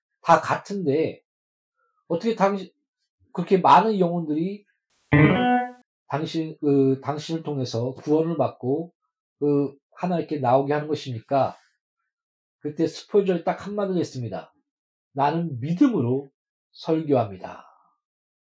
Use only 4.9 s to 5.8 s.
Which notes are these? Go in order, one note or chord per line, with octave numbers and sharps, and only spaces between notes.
D3
D#3
G#3
F#3
B3